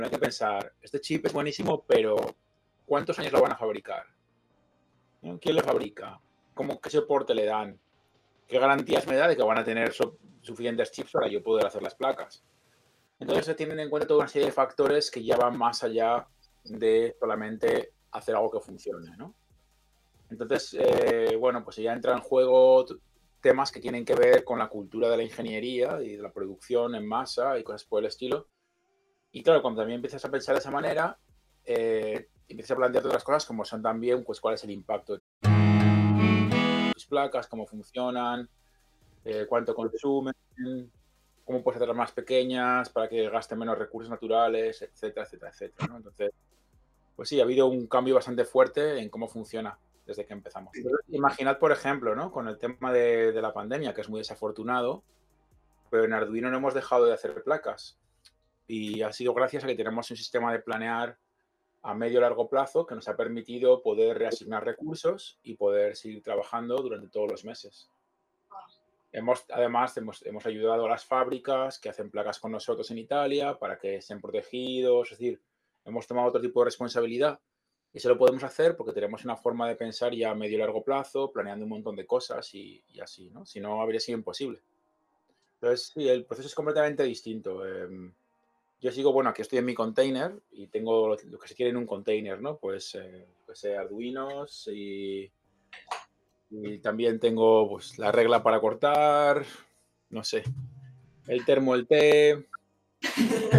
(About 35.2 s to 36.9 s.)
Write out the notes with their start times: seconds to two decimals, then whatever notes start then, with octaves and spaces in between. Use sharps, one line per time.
35.44 G#2 E3 G#3
35.80 G#2
36.16 F#3 A3
36.51 E3 G#3 B3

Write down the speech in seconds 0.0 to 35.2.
No hay que pensar, este chip es buenísimo, pero ¿cuántos años lo van a fabricar? ¿Quién lo fabrica? ¿Cómo, ¿Qué soporte le dan? ¿Qué garantías me da de que van a tener suficientes chips para yo poder hacer las placas? Entonces se tienen en cuenta toda una serie de factores que ya van más allá de solamente hacer algo que funcione, ¿no? Entonces, eh, bueno, pues ya entra en juego temas que tienen que ver con la cultura de la ingeniería y de la producción en masa y cosas por el estilo. Y claro, cuando también empiezas a pensar de esa manera, eh, empiezas a plantear otras cosas como son también, pues, cuál es el impacto de